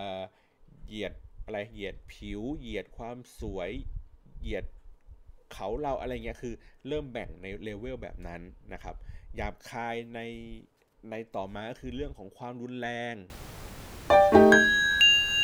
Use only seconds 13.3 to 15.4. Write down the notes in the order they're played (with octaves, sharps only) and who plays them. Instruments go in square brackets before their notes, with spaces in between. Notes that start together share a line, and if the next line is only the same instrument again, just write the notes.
[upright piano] D5 G5
A3 D#4 G4
[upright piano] G6 [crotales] G#6
[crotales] F7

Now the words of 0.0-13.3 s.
เหยียดอะไรเหยียดผิว เหยียดความสวยเหยียดเขาเราอะไรเงี้ยคือเริ่มแบ่งในเลเวลแบบนั้นนะครับหยาบคายในในต่อมาก็คือเรื่องของความรุนแรง